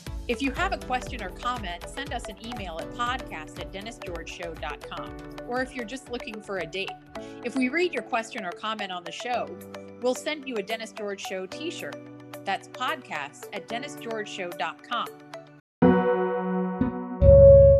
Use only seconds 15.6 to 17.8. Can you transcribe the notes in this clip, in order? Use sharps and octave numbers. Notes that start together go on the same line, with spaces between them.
F#3 B4
B3
C#2 G2 A#2 C#5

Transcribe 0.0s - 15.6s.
If you have a question or comment, send us an email at podcast at dennisgeorgeshow.com. Or if you're just looking for a date. If we read your question or comment on the show, we'll send you a Dennis George Show t shirt. That's podcast at dennisgeorgeshow.com.